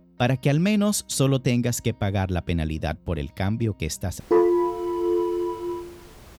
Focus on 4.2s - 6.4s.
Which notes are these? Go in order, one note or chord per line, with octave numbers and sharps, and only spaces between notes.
F4 A4 B5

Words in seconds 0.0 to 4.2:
para que al menos solo tengas que pagar la penalidad por el cambio que estás